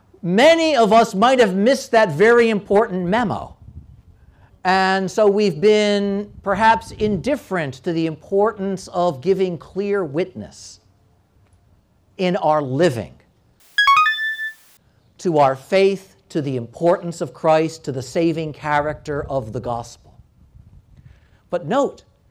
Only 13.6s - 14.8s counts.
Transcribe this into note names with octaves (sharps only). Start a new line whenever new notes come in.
G#6
C#6
D#6
A6